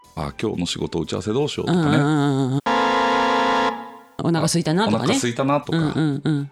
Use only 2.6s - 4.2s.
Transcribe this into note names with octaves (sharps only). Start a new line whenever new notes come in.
A#3 C4 A4 B4 F5 G#5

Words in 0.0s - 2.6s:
あ、今日の仕事打ち合わせどうしようとかね、んうん。